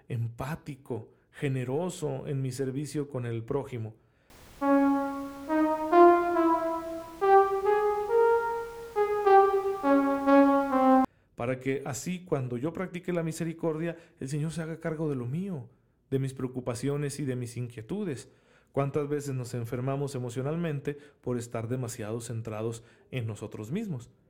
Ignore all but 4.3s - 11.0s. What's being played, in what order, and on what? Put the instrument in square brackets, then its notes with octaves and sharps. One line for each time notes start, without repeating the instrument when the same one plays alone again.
[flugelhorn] C#4
D#4
F4
E4
G4
G#4
A#4
G#4
G4
C#4
C#4
C4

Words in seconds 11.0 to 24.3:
para que así cuando yo practique la misericordia, el Señor se haga cargo de lo mío, de mis preocupaciones y de mis inquietudes. ¿Cuántas veces nos enfermamos emocionalmente por estar demasiado centrados en nosotros mismos?